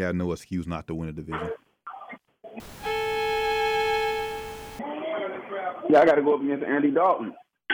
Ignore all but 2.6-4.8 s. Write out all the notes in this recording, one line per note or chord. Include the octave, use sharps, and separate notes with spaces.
A4 G#5